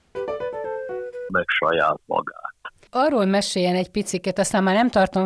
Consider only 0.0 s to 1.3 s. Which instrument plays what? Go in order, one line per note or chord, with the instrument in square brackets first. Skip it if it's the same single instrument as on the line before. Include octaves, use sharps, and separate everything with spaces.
[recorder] G4 [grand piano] B4
[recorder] A4 [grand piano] D5
[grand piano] B4 [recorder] D5
[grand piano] A4 [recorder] D5
[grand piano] A4 [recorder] C5
[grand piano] F#4 [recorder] B4
[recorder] B4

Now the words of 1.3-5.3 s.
meg saját magát. Arról meséljen egy picit, aztán már nem tartom